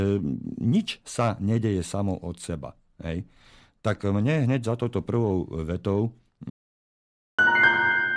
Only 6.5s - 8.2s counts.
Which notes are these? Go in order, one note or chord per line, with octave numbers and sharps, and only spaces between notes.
F#6
A#5
C7
G6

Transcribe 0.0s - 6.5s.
Nič sa nedeje samo od seba. Hej. Tak mne hneď za toto prvou vetou